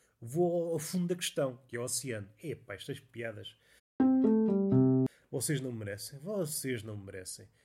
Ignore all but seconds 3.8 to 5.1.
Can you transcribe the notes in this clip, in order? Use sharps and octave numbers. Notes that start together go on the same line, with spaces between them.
C4
A3
G3
C3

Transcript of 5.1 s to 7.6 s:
vocês não merecem. Vocês não merecem.